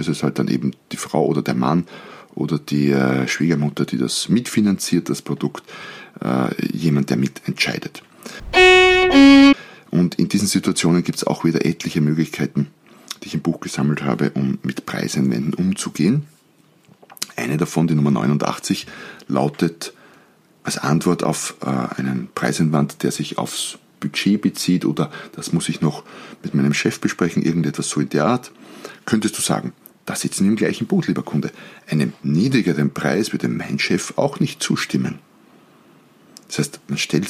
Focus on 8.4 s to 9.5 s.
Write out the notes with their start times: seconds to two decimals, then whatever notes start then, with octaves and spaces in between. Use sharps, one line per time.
8.54 F#4
9.12 C#4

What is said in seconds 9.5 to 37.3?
Und in diesen Situationen gibt es auch wieder etliche Möglichkeiten, die ich im Buch gesammelt habe, um mit Preiseinwänden umzugehen. Eine davon, die Nummer 89, lautet als Antwort auf äh, einen Preiseinwand, der sich aufs Budget bezieht oder das muss ich noch mit meinem Chef besprechen, irgendetwas so in der Art, könntest du sagen, da sitzen im gleichen Boot, lieber Kunde. Einem niedrigeren Preis würde mein Chef auch nicht zustimmen. Das heißt, man stellt